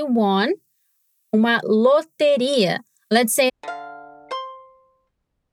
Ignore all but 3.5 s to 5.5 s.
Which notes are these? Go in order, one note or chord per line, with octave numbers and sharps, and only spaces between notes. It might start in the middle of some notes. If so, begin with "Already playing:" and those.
D3 F5
C5 C6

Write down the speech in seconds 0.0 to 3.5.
won uma loteria. Let's say